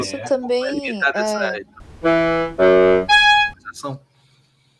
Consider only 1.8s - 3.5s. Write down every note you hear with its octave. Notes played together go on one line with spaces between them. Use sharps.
E3
F#2
G#5